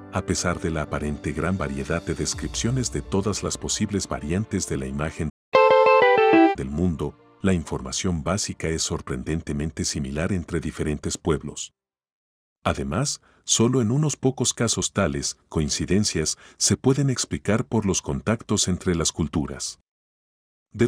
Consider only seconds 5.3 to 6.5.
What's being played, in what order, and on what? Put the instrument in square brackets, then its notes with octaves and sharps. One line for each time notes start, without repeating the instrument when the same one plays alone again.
[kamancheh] A4 [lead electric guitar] C5
[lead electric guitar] C5
C5
[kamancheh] G4 [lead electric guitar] B4
[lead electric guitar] A4
E4